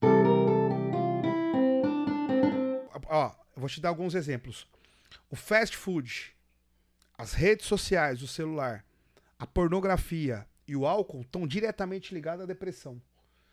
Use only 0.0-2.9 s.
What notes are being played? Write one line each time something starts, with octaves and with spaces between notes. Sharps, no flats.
C3 E3 G3 A4
A#4
A4
G4
F4
E4
C4
D4
D4
C4
D4
C4